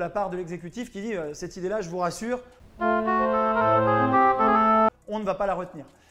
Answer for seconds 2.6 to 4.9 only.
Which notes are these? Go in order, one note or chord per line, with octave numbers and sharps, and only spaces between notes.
A3 F4
F#4
C5
A4
A#4
A2 A4
G#4
C4
G4
A3 A4
G#4
A4